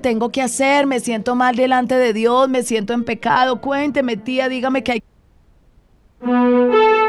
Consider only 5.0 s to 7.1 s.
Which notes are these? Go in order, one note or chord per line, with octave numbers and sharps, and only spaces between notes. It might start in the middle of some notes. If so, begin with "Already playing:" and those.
B3
A4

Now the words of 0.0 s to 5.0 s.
tengo que hacer? Me siento mal delante de Dios, me siento en pecado, cuénteme tía, dígame qué hay